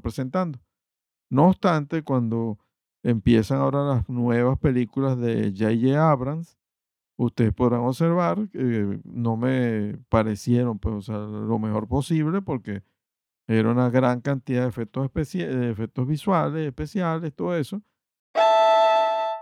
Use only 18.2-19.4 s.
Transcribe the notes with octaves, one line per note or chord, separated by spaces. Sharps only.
E5 A5